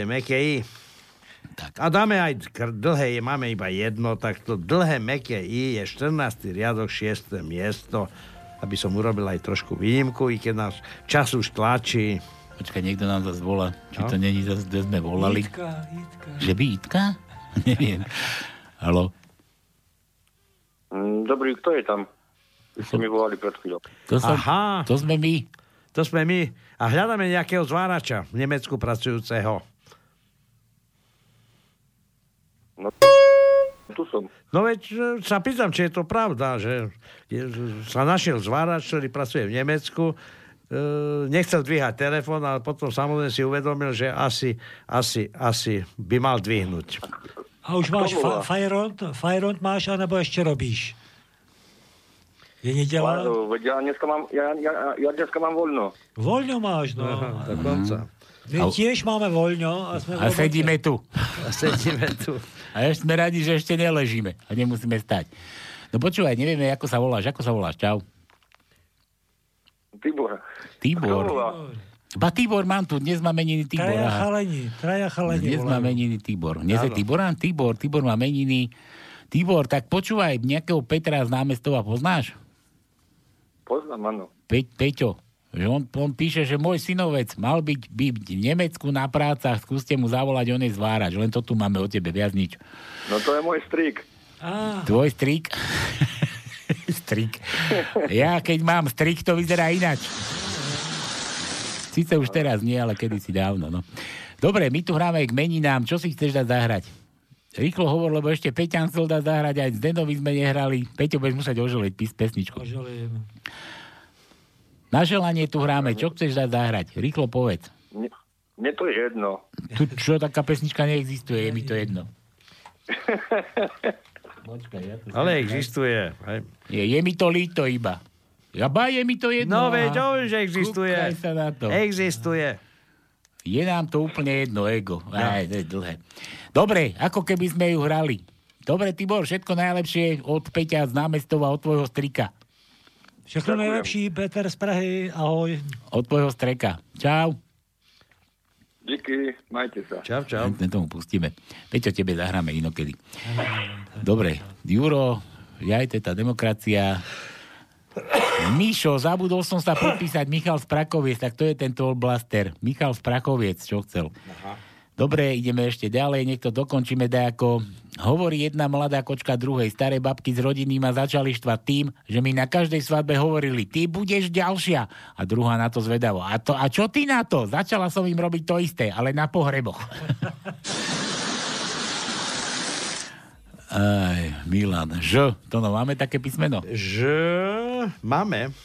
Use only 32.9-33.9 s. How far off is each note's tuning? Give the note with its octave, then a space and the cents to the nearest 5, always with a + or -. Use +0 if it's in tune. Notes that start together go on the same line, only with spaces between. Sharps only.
C#5 -15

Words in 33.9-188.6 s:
tu som. No veď e, sa pýtam, či je to pravda, že je, sa našiel zvárač, ktorý pracuje v Nemecku, e, nechcel dvíhať telefón, ale potom samozrejme si uvedomil, že asi, asi, asi by mal dvihnúť. A už máš fa- Fajront? Fajront máš, alebo ešte robíš? Je nedela? Ja dneska mám, ja, ja, ja dneska mám voľno. Voľno máš, no. Aha, dokonca. My tiež máme voľno a sme A sedíme tu. A sedíme tu. A ešte sme radi, že ešte neležíme. A nemusíme stať. No počúvaj, nevieme, ako sa voláš. Ako sa voláš? Čau. Tibor. Tibor. Ba Tibor, mám tu. Dnes má meniny Tibor. Traja aha. chaleni, traja chaleni Dnes má meniny Tibor. Dnes je Áno. Tibor? Áno, Tibor. Tibor má meniny. Tibor, tak počúvaj, nejakého Petra z námestova poznáš? Poznám, áno. Pe- Peťo. Že on, on píše, že môj synovec mal byť, byť v Nemecku na prácach, skúste mu zavolať, on je zvárač. Len to tu máme o tebe, viac nič. No to je môj strik. Á, Tvoj strik? strik. Ja keď mám strik, to vyzerá inač. Sice už teraz nie, ale kedysi dávno. No. Dobre, my tu hráme k meninám. Čo si chceš dať zahrať? Rýchlo hovor, lebo ešte Peťan chcel dať zahrať, aj s Denovi sme nehrali. Peťo, budeš musieť oželeť pís pesničku. Oželím. Na želanie tu hráme, čo chceš dať zahrať? Rýchlo povedz. Mne, mne to je jedno. Tu čo, taká pesnička neexistuje, je mi to jedno. Počkaj, ja tu Ale existuje. Hej. Je, je mi to líto iba. Ja je mi to jedno. No veď, že existuje. Kúkaj sa na to. Existuje. Je nám to úplne jedno, ego. Aj, to je dlhé. Dobre, ako keby sme ju hrali. Dobre, Tibor, všetko najlepšie od Peťa z námestova, od tvojho strika. Všechno nejlepší, Peter z Prahy, ahoj. Od tvojho streka. Čau. Díky, majte sa. Čau, čau. Ten tomu pustíme. Peťo, tebe zahráme inokedy. Dobre, Juro, ja aj tá demokracia. Mišo, zabudol som sa podpísať Michal Sprakoviec, tak to je ten toll blaster. Michal Sprakoviec, čo chcel. Dobre, ideme ešte ďalej, nech to dokončíme ako Hovorí jedna mladá kočka druhej. Staré babky z rodiny ma začali štvať tým, že mi na každej svadbe hovorili, ty budeš ďalšia. A druhá na to zvedavo. A, to, a čo ty na to? Začala som im robiť to isté, ale na pohreboch. Aj, Milan, Ž, to no, máme také písmeno? Ž, máme,